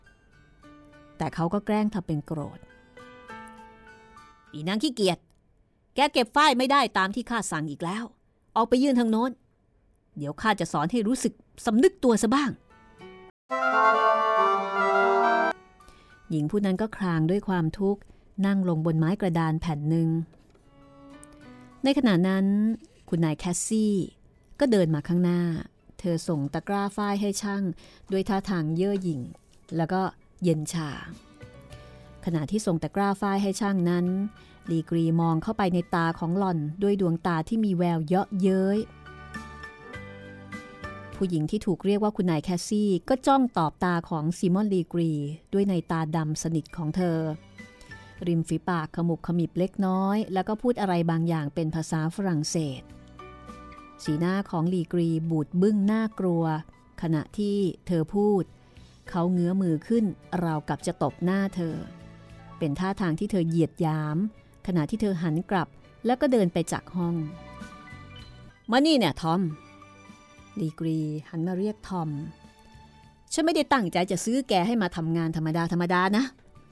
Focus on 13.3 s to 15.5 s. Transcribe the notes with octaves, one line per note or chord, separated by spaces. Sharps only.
C4 E5
F5
A3 F5
F5
A3 D5
A3
G3
G3
F5
G3 E5
F5
A#3
E4 G5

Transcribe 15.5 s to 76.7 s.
หญิงผู้นั้นก็คลางด้วยความทุกข์นั่งลงบนไม้กระดานแผ่นหนึ่งในขณะนั้นคุณนายแคสซี่ก็เดินมาข้างหน้าเธอส่งตะกร้าฝ้ายให้ชั่งด้วยท่าทางเย่อหยิ่งแล้วก็เย็นชาขณะที่ส่งตะกร้าฝ้ายให้ชั่งนั้นลีกรีมองเข้าไปในตาของหล่อนด้วยดวงตาที่มีแววเยาะเย้ยผู้หญิงที่ถูกเรียกว่าคุณนายแคสซี่ ก็จ้องตอบตาของซีมอนลีกรีด้วยในตาดำสนิทของเธอริมฝีปากขมุบขมิบเล็กน้อย แล้วก็พูดอะไรบางอย่างเป็นภาษาฝรั่งเศสสีหน้าของลีกรีบูดบึ้งน่ากลัวขณะที่เธอพูดเขาเงื้อมือขึ้นราวกับจะตบหน้าเธอเป็นท่าทางที่เธอเหยียดยามขณะที่เธอหันกลับแล้วก็เดินไปจากห้องมานี่เนี่ยทอมลีกรีหันมาเรียกทอมฉันไม่ได้ตั้งใจจะซื้อแกให้มาทำงานธรรมดาธรรมดานะ